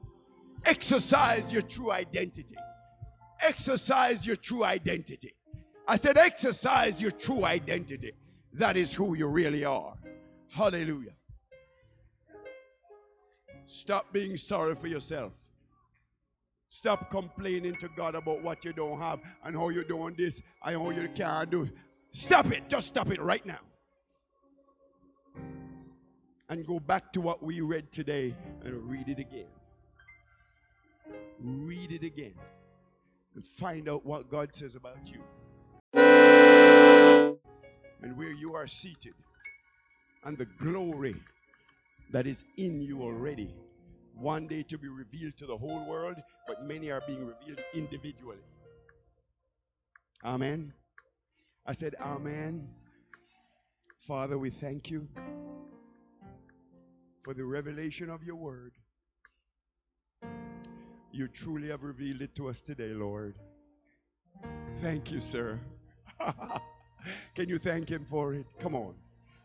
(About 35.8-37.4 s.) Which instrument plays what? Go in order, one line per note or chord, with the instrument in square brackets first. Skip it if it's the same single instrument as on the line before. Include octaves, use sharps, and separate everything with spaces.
[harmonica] D3 C4 B4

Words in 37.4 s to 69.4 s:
and where you are seated and the glory that is in you already. One day to be revealed to the whole world, but many are being revealed individually. Amen. I said, Amen. Father, we thank you for the revelation of your word. You truly have revealed it to us today, Lord. Thank you, sir. Can you thank him for it? Come on.